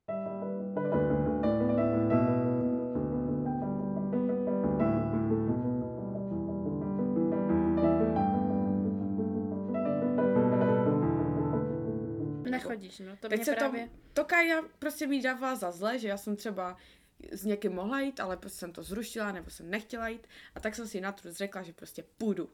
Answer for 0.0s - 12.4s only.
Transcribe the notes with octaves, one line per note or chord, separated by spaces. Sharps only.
G3 E5
G3
G3 B4
G3
D3 B4
D5
D2 B4
D2
D2
A2 D5
B3
D5
A2 E5
A2
B2 E5
B3
B3
B2
B3
D2
B3
D2
B3 G5
G3
G3
G3
B3
B3
G3
D2
A2 E5
A2
A2
A3
B2
B3
B2
G3
G3
E2
G3
D3
G3
B3
E3
G3
E2
E3
D5
E3 E5
A3
G2 G5
B3
G3
G2
A3
G2
A3
A3
G3
B3
E5
D3 D5
B3
G3 B4
B2 A4
G3
B4
B2 A4
D3
E2
D3
D3 A4
A3 B4
A2
A3
A2
D3